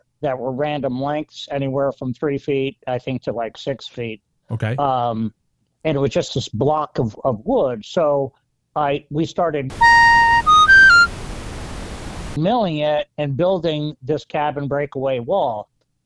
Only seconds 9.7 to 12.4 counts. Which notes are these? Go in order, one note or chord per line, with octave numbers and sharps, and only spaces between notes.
A#5
D#6
G6
F6